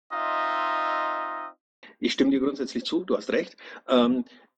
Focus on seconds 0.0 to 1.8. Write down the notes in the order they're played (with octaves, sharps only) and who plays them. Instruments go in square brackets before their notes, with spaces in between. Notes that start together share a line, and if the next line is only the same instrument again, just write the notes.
[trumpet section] C4 D#4 F4 D#5 E5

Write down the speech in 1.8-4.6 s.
Ich stimme dir grundsätzlich zu, du hast recht. Ähm,